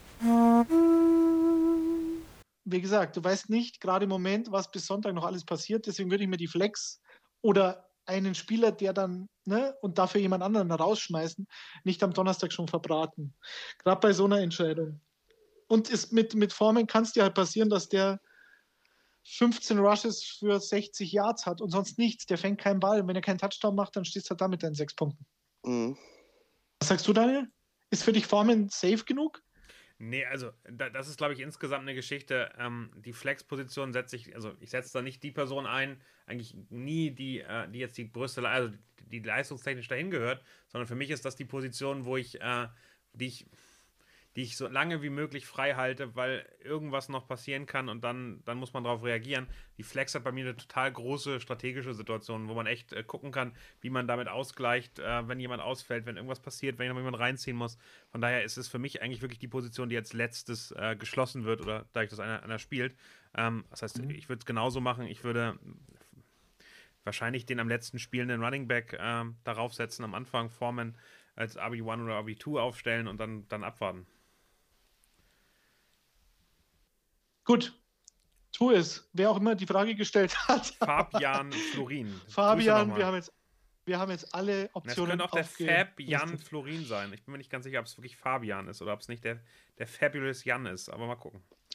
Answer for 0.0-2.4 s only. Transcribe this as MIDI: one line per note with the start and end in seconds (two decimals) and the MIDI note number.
0.21 0.61 58
0.70 2.11 64